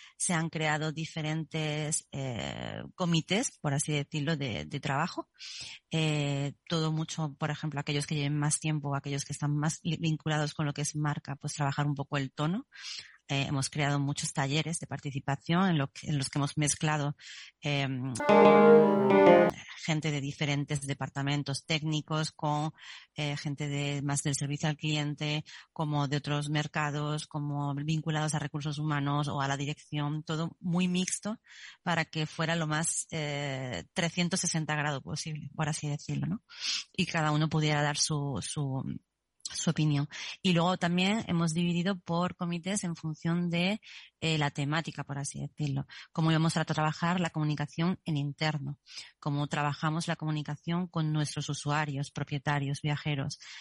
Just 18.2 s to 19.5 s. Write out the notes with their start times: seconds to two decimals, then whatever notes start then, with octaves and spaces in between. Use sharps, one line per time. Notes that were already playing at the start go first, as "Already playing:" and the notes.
Already playing: D4
18.29 G#3 A#3
18.45 D#3 G#3
18.61 A#3
18.78 G3
18.94 C3
19.10 G3 D4
19.26 F3 G#3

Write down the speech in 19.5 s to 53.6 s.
gente de diferentes departamentos técnicos con eh, gente de más del servicio al cliente, como de otros mercados, como vinculados a recursos humanos o a la dirección, todo muy mixto para que fuera lo más 360 grados posible, por así decirlo, ¿no? Y cada uno pudiera dar su, su su opinión. Y luego también hemos dividido por comités en función de eh, la temática, por así decirlo. Cómo íbamos a trabajar la comunicación en interno, cómo trabajamos la comunicación con nuestros usuarios, propietarios, viajeros,